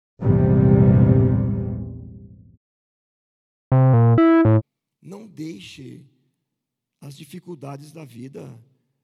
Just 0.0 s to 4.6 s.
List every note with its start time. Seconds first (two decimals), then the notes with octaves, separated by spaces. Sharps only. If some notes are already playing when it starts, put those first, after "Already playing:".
0.21 A#1 E2 G#2 C3 G3
3.72 C3
3.93 A#2
4.18 E4
4.45 A2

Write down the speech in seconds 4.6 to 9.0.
não deixe as dificuldades da vida